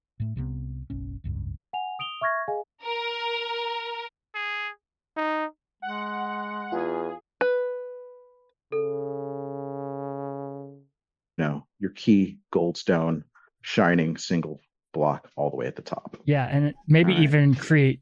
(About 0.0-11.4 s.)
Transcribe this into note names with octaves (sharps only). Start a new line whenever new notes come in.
A2 A3
C2 C3 D#3 B3
F#1 B1 C#4
F1 C#2 G2
F#5 G#5 F7
D#6 D7 F7 G7
E5 C#6 F6 G#6 A#6
G#4 D#5 F5 G#5
A#4
G#4
D#4
G#3 F#5
E2 F4 G#4
B4
C#3 A4